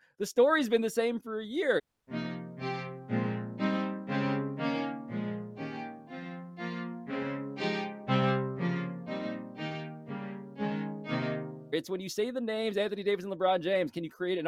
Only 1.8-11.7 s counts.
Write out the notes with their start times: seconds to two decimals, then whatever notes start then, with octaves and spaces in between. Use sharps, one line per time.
2.10 C3 F3 A#3 D#4
2.59 C3 F3 C4 G4
3.09 A#2 F3 G#3 C4
3.59 G3 C4 D#4
4.09 C#3 G#3 C4 G4
4.58 D#3 A#3 C#4
5.08 A#2 F3 G#3
5.58 D#3 A#3 C#4 G4
6.09 F3 C4 F4
6.58 F3 A#3 F4
7.08 C#3 G#3 C4
7.58 F3 G#3 D#4 G4
8.07 C3 G3 C4
8.57 C#3 F3 A#3 F4
9.07 A#2 G3 C4 D#4
9.57 D#3 A#3 D#4 G4
10.07 C#3 G3 A#3
10.57 D#3 G#3 C#4
11.06 C3 D#3 A#3 D#4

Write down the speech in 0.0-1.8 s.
The story's been the same for a year.